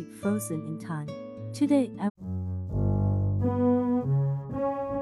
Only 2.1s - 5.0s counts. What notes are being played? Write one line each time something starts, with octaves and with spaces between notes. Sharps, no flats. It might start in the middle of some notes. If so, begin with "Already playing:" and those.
F#2
G1
B3
C#3
C#4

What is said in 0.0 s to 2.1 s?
frozen in time. Today I